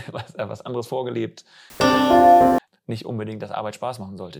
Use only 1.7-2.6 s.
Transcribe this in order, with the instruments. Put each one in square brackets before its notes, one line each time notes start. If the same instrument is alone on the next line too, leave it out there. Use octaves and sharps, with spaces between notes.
[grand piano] C4 [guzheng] D4
[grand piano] F4
C4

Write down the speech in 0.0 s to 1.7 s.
was, was anderes vorgelebt.